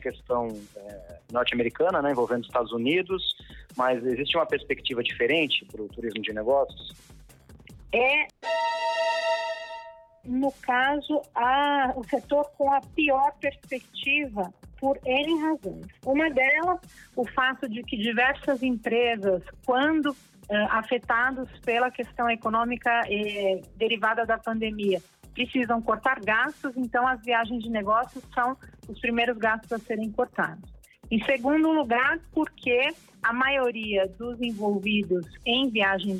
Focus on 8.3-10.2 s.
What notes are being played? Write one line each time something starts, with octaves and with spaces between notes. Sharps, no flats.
E5 A#5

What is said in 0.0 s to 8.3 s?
questão é, norte-americana, né, envolvendo os Estados Unidos, mas existe uma perspectiva diferente para o turismo de negócios? É,